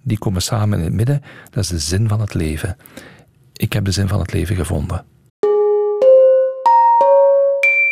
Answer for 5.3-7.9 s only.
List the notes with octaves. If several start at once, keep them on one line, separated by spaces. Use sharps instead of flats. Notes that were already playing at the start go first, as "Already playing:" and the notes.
G#4
C5
A#5
C#5
D7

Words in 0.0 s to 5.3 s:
die komen samen in het midden. Dat is de zin van het leven. Ik heb de zin van het leven gevonden.